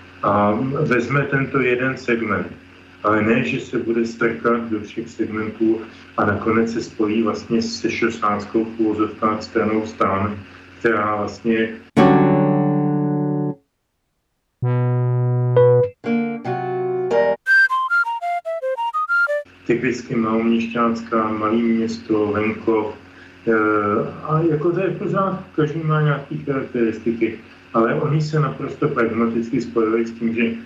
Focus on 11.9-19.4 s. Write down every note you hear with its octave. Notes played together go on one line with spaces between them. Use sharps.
D3 F#3 G3 C#4 F#4 G4
B2
B4
D3 A#3
C3 F#3 F4 F#4
E2 G3 G#3 A#4 D#5
G6
C6
F6
A#5
F5
E5
C5
A#5
D#6
F6
D5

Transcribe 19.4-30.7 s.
typicky maloměšťánská, malý město, venkov, e, a jako to je pořád, každý má nějaké charakteristiky, ale oni se naprosto pragmaticky spojili s tím, že